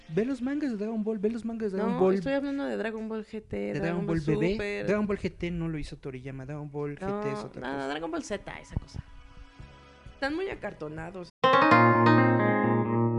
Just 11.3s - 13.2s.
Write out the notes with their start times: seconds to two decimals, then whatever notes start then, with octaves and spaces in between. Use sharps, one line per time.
11.44 C4
11.53 C#4
11.61 D#4
11.71 A#2 F4
11.95 A#2
12.06 D#4
12.18 C4
12.39 G#3
12.63 A#2
12.85 A#2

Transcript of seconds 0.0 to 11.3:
ve los mangas de Dragon Ball, ve los mangas de Dragon No, Ball, estoy hablando de Dragon Ball GT, de Dragon, Ball, BB. Super. Dragon Ball GT no lo hizo Toriyama, Dragon Ball no, GT es otra no, cosa. Dragon Ball Z, esa cosa. Están muy acartonados,